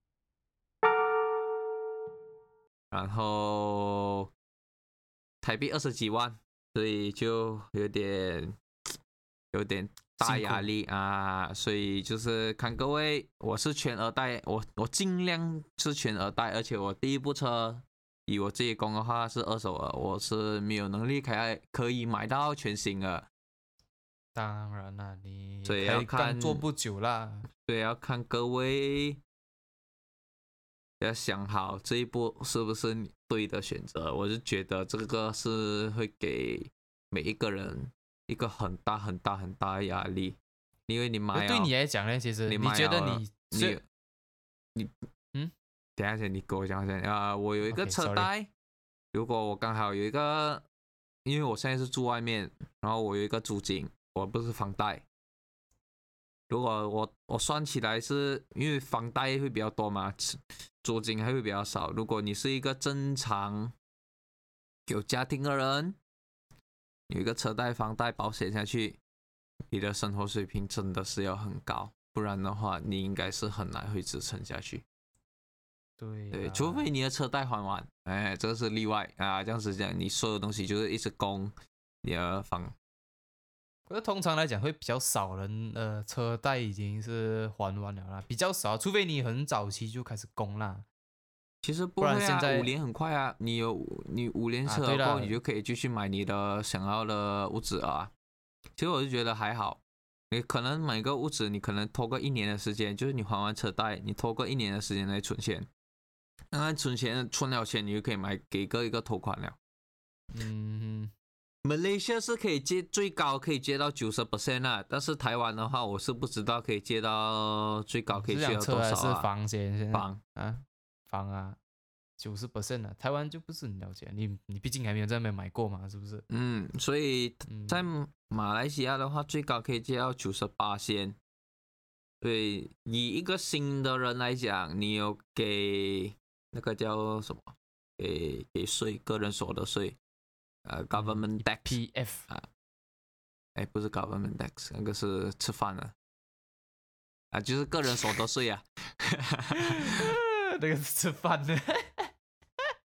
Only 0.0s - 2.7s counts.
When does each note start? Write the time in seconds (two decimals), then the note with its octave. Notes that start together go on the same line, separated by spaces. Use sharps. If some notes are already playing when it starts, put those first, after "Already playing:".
0.83 A4 F#5 A#5 D6 F6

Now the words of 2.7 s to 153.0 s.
然后台币二十几万，所以就有点有点大压力啊，所以就是看各位，我是全额贷，我我尽量是全额贷，而且我第一部车以我自己工的话是二手的，我是没有能力开可以买到全新的，当然了，你所以要看刚做不久啦。对要看各位要想好这一步是不是你对的选择。我是觉得这个是会给每一个人一个很大很大很大的压力，因为你买对你来讲呢，其实你你觉得你你你嗯，等一下先，你给我讲先啊、我有一个车贷如果我刚好有一个，因为我现在是住外面，然后我有一个租金，我不是房贷。如果我我算起来是因为房贷会比较多嘛，租金还会比较少。如果你是一个正常有家庭的人，有一个车贷、房贷、保险下去，你的生活水平真的是要很高，不然的话，你应该是很难会支撑下去。对对，啊除非你的车贷还完，哎，这个是例外啊。这样子讲，你所有东西就是一直供你的房。可是通常来讲会比较少人，呃，车贷已经是还完了啦，比较少，除非你很早期就开始供啦。其实不会啊，现在五年很快啊。你有你五年车后，你就可以继续买你的想要的屋子啊。其实我就觉得还好，你可能买个屋子，你可能拖个一年的时间，就是你还完车贷，你拖个一年的时间来存钱，那存钱存了钱，你就可以买给个一个头款了。嗯，Malaysia 是可以借最高可以借到九十 percent 啊，但是台湾的话，我是不知道可以借到最高可以是借到多少啊？房先？房啊，房啊，九十 percent 啊，台湾就不是很了解，你你毕竟还没有在那边买过嘛，是不是？嗯，所以嗯，在马来西亚的话，最高可以借到九十八仙。对，以一个新的人来讲，你有给那个叫什么？给给税，个人所得税，呃，government tax，PF 啊 哎，不是 government tax，那个是吃饭的，啊，就是个人所得税啊。那个是吃饭呢。